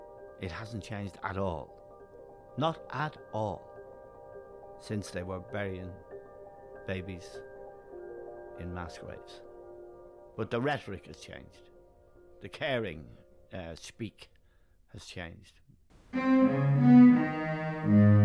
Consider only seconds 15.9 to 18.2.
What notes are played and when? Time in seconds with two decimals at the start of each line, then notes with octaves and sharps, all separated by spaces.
16.15 C4
16.47 C#3
16.79 B3
17.15 D#3
17.89 G#2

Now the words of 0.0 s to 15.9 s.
It hasn't changed at all. Not at all. Since they were burying babies in mass graves. But the rhetoric has changed. The caring uh, speak has changed.